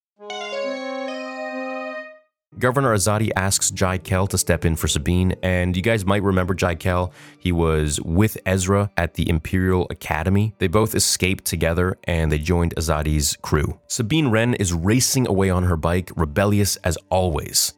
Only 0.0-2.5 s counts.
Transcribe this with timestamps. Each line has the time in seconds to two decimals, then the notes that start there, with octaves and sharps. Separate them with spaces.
0.19 G#3
0.30 F#5
0.41 F5
0.52 C#5
0.64 C4
1.08 D#5
1.52 C4